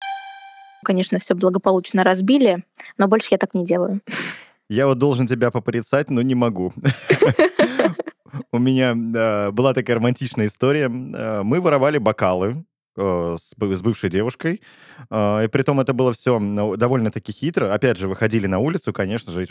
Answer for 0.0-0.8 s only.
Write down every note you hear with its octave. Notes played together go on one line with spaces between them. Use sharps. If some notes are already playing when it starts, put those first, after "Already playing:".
G5